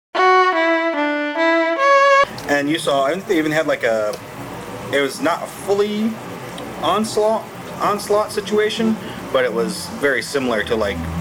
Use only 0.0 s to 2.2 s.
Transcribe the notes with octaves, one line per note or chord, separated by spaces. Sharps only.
F#4
E4
D4
E4
C#5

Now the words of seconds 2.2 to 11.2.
and you saw, I think they even had like a, it was not a fully onslaught onslaught situation, but it was very similar to like